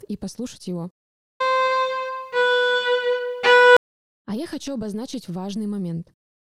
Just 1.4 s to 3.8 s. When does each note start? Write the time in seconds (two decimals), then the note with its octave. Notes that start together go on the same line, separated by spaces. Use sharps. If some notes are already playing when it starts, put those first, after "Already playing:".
Already playing: C5
2.34 B4
3.43 B4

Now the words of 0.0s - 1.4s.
и послушать его.